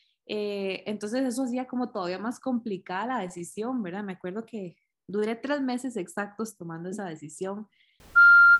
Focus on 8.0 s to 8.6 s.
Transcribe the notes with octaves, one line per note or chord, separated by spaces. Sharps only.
F6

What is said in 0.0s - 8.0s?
entonces eso hacía como todavía más complicada la decisión, ¿verdad? Me acuerdo que duré tres meses exactos tomando esa decisión